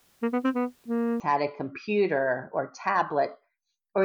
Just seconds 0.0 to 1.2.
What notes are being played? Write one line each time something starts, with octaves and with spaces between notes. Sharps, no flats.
A#3
B3
C4
B3
A#3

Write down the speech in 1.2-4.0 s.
had a computer or tablet or